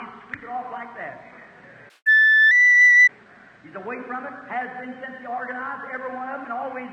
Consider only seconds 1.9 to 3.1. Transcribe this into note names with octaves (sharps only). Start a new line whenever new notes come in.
A6
B6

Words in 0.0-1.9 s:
He's sweeping off like that.